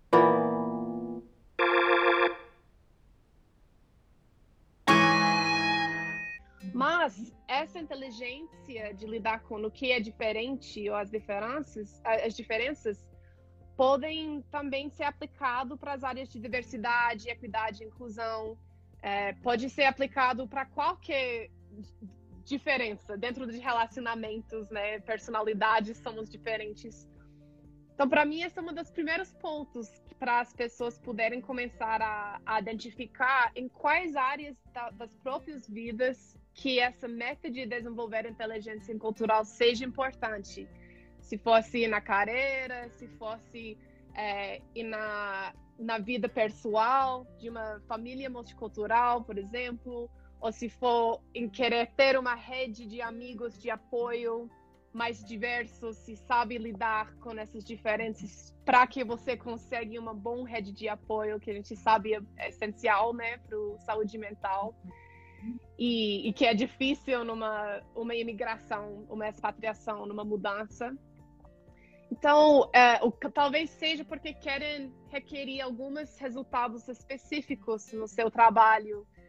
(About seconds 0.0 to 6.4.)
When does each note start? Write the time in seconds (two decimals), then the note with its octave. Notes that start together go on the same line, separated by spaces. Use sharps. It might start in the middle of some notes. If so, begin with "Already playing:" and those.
0.13 A#2 E3 A#3 B3
1.59 F4 A#4 C5 G#5 A5 D6
4.88 G#2 E3 C#5 G#5 C#6 D6 A#6 D#7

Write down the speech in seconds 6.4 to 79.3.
Uhum. Mas essa inteligência de lidar com o que é diferente ou as diferenças, as diferenças podem também ser aplicado para as áreas de diversidade, equidade inclusão. É, pode ser aplicado para qualquer diferença dentro de relacionamentos, né? Personalidades somos diferentes. Então, para mim, esse é um dos primeiros pontos para as pessoas puderem começar a, a identificar em quais áreas da, das próprias vidas que essa meta de desenvolver inteligência cultural seja importante se fosse na carreira, se fosse é, na, na vida pessoal de uma família multicultural, por exemplo, ou se for em querer ter uma rede de amigos de apoio mais diversos, se sabe lidar com essas diferenças para que você consiga uma boa rede de apoio, que a gente sabe é essencial, né, para saúde mental. E, e, que é difícil numa uma imigração, uma expatriação, numa mudança. Então, é, o, talvez seja porque querem requerer alguns resultados específicos no seu trabalho,